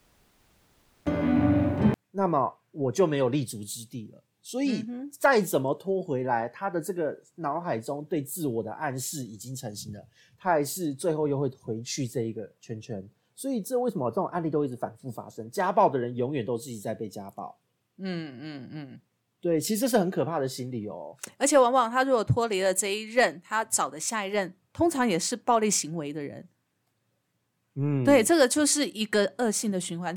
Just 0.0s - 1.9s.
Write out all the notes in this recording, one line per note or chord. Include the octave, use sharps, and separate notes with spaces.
E2 D4 D5
B3
F#2 A#2 C#3
A1 D#2 C3 G#3 A3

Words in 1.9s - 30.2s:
那么我就没有立足之地了。所以再怎么拖回来，他的这个脑海中对自我的暗示已经成型了，他还是最后又会回去这一个圈圈。所以这为什么这种案例都一直反复发生？家暴的人永远都自己在被家暴。嗯嗯嗯，对，其实这是很可怕的心理哦。而且往往他如果脱离了这一任，他找的下一任通常也是暴力行为的人。嗯，对，这个就是一个恶性的循环。